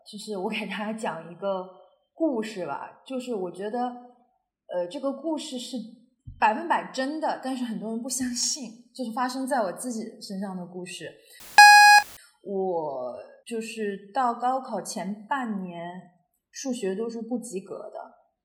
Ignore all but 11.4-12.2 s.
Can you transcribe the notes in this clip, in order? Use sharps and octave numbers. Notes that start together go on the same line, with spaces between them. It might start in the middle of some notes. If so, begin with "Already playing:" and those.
G#5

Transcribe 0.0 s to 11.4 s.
就是我给大家讲一个故事吧，就是我觉得，呃，这个故事是百分百真的，但是很多人不相信，就是发生在我自己身上的故事。